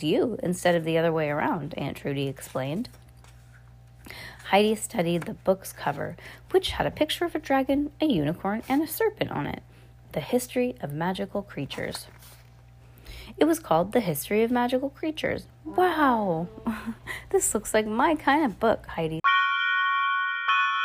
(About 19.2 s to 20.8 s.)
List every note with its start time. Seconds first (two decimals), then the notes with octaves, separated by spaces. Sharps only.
19.24 C#6 F6 F#6 A#6 D7 G7
20.48 C#6 E6 F#6 A6 D#7 G7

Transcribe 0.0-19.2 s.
you instead of the other way around, Aunt Trudy explained. Heidi studied the book's cover, which had a picture of a dragon, a unicorn, and a serpent on it. The History of Magical Creatures. It was called The History of Magical Creatures. Wow! this looks like my kind of book, Heidi